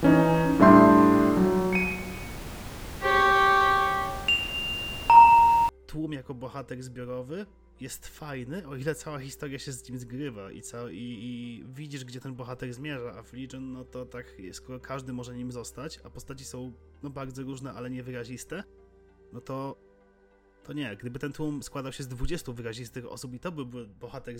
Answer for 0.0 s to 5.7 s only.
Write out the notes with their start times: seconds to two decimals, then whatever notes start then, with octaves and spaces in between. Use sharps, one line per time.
0.02 E3 C#4 D#4
0.59 A2 G3 D4 E5 C6 G6
1.37 F#3
1.73 C#7 D#7
3.02 G4 C#5
4.28 F7
5.10 A#5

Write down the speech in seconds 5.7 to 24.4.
tłum jako bohater zbiorowy jest fajny, o ile cała historia się z nim zgrywa i, ca- i, i widzisz, gdzie ten bohater zmierza, a w Legion, no to tak, skoro każdy może nim zostać, a postaci są no bardzo różne, ale niewyraziste, no to to nie, gdyby ten tłum składał się z 20 wyrazistych osób i to byłby bohater